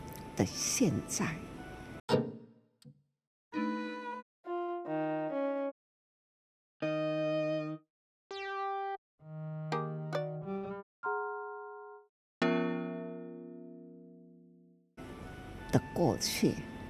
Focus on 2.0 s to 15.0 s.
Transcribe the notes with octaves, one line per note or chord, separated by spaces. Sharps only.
A#1 A2 C3 D#3 B3 A4
A3 D4 D#4 B4
F4
D#3
C#4
D#3 D#5
G4
D#3
A#3 G4 G#4
F#4 D5
G3
G#4 F#5 A#5 C6 F6
F3 B3 C#4 F4 A#4 E5